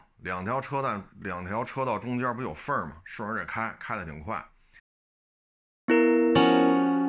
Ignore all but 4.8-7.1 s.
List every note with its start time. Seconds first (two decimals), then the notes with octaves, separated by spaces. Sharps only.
5.88 B3 E4 A#4
6.35 F3 C#4 F#4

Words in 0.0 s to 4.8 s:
两条车道两条车道中间不有缝吗？顺着这开，开的挺快。